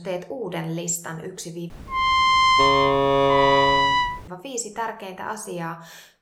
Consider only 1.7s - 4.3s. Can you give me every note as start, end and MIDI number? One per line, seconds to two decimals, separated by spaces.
1.90 2.96 84
2.59 4.04 49
3.31 4.19 83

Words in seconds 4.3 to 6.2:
tärkeintä asiaa,